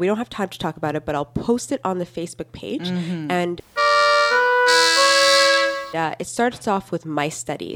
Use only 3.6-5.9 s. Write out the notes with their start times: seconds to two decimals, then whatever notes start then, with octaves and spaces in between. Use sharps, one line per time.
3.77 A#4 D5
4.31 B4
4.68 E4
4.97 C#5